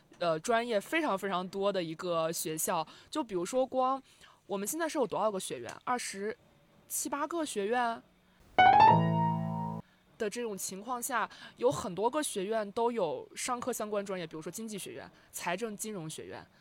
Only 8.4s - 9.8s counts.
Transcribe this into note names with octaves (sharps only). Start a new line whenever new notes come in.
F#5
G5
G#5
A5
A2 E3 A#5